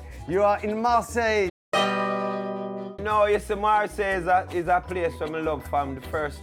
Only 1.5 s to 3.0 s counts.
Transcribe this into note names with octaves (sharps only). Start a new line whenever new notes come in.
B2 G3 D#5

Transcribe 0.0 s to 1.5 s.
You are in Marseille.